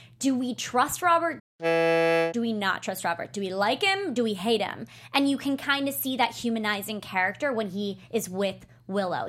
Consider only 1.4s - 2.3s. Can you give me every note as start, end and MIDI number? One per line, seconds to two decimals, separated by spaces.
1.62 2.28 52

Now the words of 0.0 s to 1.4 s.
do we trust Robert?